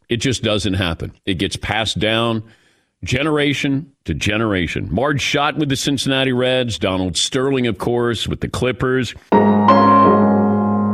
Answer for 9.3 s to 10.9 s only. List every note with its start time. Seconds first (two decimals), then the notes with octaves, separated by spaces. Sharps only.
9.32 G#2 A#5
9.68 C#4 C6
10.05 G#2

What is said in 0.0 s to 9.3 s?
It just doesn't happen. It gets passed down generation to generation. Marge Schott with the Cincinnati Reds, Donald Sterling, of course, with the Clippers,